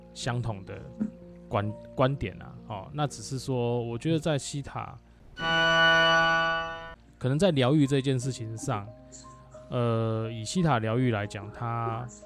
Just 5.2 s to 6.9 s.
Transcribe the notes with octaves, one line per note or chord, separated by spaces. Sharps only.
E3 F#6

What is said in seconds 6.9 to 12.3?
可能在疗愈这件事情上，呃，以西塔疗愈来讲，它